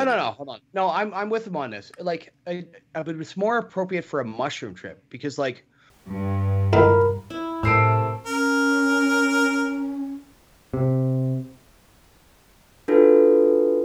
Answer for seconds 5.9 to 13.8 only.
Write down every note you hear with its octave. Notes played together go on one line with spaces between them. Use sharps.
G2
C#2 A2 D#3 A#4 B5
E4
A2 C3 A3 A#4 E6 C7 D7
C#4 A#4
C3
D4 F4 F#4 A4 B4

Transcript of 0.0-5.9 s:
No, no, no. Hold on. No, I'm I'm with him on this. Like, I, I, but it's more appropriate for a mushroom trip because like